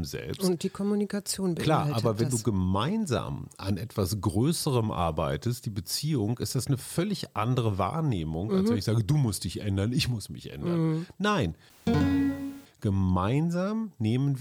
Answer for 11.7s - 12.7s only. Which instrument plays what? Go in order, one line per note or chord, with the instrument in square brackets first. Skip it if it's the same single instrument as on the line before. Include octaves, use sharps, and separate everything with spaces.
[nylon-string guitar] A#3
D3
C#4